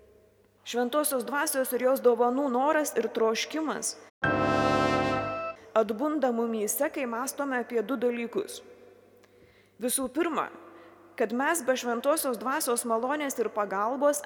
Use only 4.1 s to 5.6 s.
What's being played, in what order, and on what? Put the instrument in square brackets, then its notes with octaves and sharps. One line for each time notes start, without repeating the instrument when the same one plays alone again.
[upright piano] G#1 G6 [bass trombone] D2 [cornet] C4 [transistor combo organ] E5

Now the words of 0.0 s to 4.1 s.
Šventosios dvasios ir jos dovanų noras ir troškimas